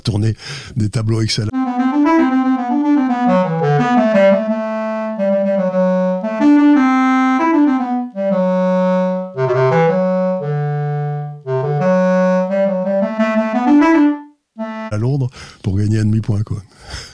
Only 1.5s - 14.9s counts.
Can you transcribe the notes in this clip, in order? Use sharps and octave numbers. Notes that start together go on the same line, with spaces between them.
C4
B3
C4
D4
E4
C4
C4
C4
B3
D4
D4
C4
B3
F#3
E3
D3
B3
A3
G3
A3
A3
G3
G3
G3
F#3
F#3
A3
D4
D4
C4
E4
D4
C4
B3
G3
F#3
C3
B2
C3
E3
F#3
D3
C3
D3
F#3
G3
F#3
G3
A3
A3
A3
B3
D4
E4
D4
A3